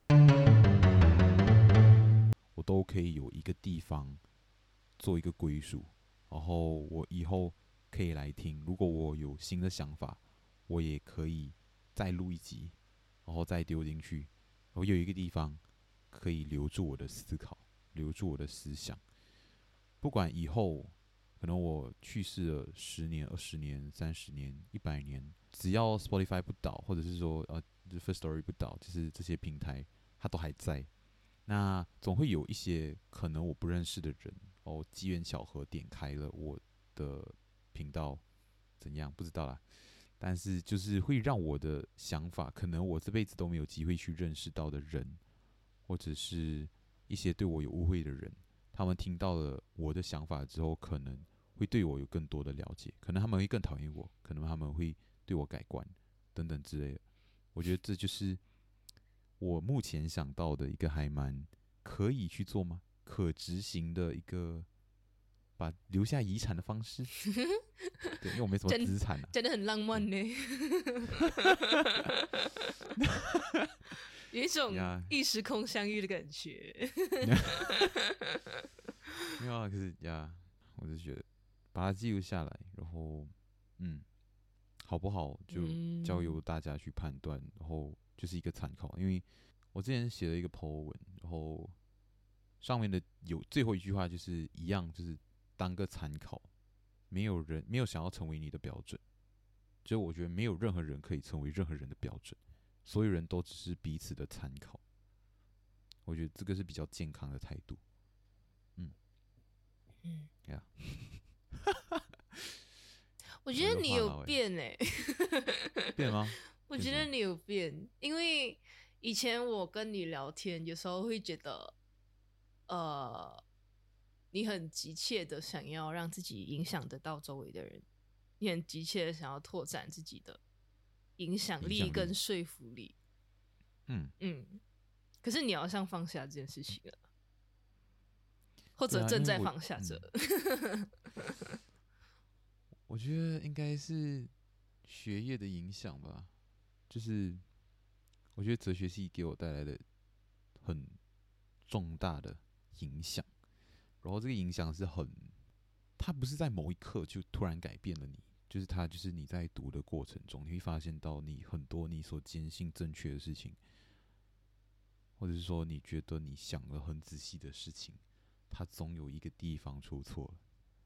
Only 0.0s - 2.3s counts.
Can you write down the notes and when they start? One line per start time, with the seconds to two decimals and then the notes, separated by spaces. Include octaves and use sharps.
0.10 D3
0.28 C#3
0.46 A2
0.64 G2
0.83 F#2
1.01 E2
1.19 F#2
1.39 G2
1.47 A2
1.69 G2
1.74 A2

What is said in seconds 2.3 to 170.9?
我都可以有一个地方做一个归属，然后我以后可以来听。如果我有新的想法，我也可以再录一集，然后再丢进去。我有一个地方可以留住我的思考，留住我的思想。不管以后 可能我去世了十年、二十年、三十年、一百年，只要 Spotify 不倒，或者是说呃，First Story 不倒，就是这些平台 它都还在。那总会有一些可能我不认识的人哦，机缘巧合点开了我的频道，怎样不知道啦。但是就是会让我的想法，可能我这辈子都没有机会去认识到的人，或者是一些对我有误会的人，他们听到了我的想法之后，可能会对我有更多的了解，可能他们会更讨厌我，可能他们会对我改观等等之类的。我觉得这就是。我目前想到的一个还蛮可以去做吗？可执行的一个把留下遗产的方式。对，因为我没什么资产啊，真的很浪漫呢，有一种异时空相遇的感觉。没有啊，可是呀，我就觉得把它记录下来，然后嗯，好不好就交由大家去判断，然后。就是一个参考，因为 我之前写了一个 po 文，然后 上面的有最后一句话就是一样，就是当个参考，没有人没有想要成为你的标准，就我觉得没有任何人可以成为任何人的标准，所有人都只是彼此的参考，我觉得这个是比较健康的态度，嗯嗯呀，yeah. 我觉得你有变哎、欸，变吗？我觉得你有变，因为以前我跟你聊天，有时候会觉得，呃，你很急切的想要让自己影响得到周围的人，你很急切的想要拓展自己的影响力跟说服力。嗯。嗯，可是你好像放下这件事情了，或者正在放下着。我觉得应该是学业的影响吧。就是我觉得哲学系给我带来的很重大的影响，然后这个影响是很，它不是在某一刻就突然改变了你，就是它就是你在读的过程中，你会发现到你很多你所坚信正确的事情，或者是说你觉得你想了很仔细的事情，它总有一个地方出错了，